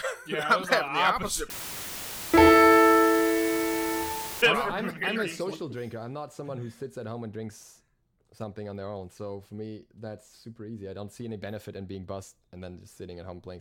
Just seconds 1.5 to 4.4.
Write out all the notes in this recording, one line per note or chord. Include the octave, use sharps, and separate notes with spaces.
E4 A4